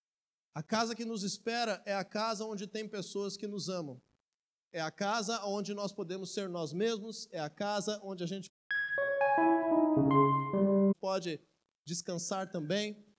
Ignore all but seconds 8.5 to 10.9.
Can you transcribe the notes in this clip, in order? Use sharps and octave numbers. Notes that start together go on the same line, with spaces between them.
G#6
C#5
G#5
E4
D#4
C#3
C6
G3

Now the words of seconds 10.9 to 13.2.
pode descansar também.